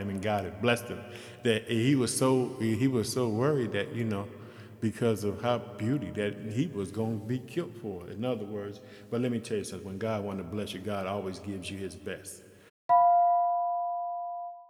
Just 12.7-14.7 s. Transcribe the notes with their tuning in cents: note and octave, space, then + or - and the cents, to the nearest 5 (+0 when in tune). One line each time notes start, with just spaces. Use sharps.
F5 +0 B5 +0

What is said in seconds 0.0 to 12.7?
I mean, God had blessed him. That he was so he was so worried that you know, because of how beauty that he was going to be killed for. In other words, but let me tell you something. When God wants to bless you, God always gives you His best.